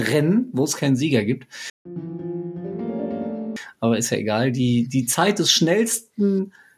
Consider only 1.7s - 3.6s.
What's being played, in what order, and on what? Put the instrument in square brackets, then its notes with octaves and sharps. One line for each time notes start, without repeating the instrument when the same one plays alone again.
[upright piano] F3
E3
F3
F3
F3
G3
A3
A#3
C#4
D4
A#3
A3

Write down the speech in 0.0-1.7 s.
Rennen, wo es keinen Sieger gibt,